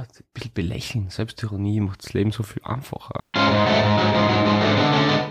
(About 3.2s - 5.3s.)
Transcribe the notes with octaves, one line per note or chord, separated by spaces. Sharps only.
G#2 C#4 F4
G#2
G#2 F#3 A3
G#2
G#2 F#3
G#2 F3
G#2 F#3
G#2 F3 G#3
D3 F#3 A3
D3 G#3 B3
D3 A3 C#4
G#3 B3